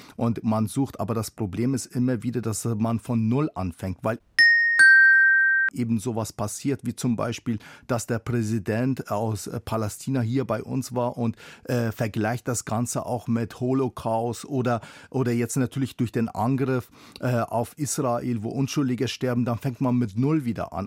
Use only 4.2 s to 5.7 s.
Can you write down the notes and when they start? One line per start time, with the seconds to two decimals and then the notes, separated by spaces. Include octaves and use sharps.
4.39 A#6
4.79 G6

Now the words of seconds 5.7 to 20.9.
eben sowas passiert, wie zum Beispiel, dass der Präsident aus äh, Palästina hier bei uns war und äh, vergleicht das Ganze auch mit Holocaust oder, oder jetzt natürlich durch den Angriff äh, auf Israel, wo Unschuldige sterben, dann fängt man mit Null wieder an.